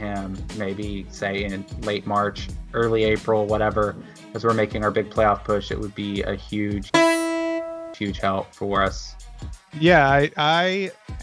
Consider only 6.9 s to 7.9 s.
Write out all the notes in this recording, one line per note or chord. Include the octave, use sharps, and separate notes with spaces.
E4